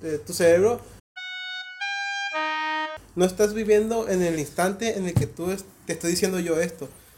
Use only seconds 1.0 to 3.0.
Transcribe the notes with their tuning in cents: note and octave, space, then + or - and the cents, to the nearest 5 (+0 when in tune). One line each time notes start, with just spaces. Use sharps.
F#5 -5
G5 +35
D#4 +0